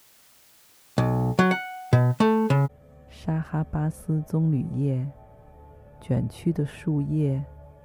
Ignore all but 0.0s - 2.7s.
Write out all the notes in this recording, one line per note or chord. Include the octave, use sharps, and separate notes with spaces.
B1
F#3
F#5
B2
A3
C#3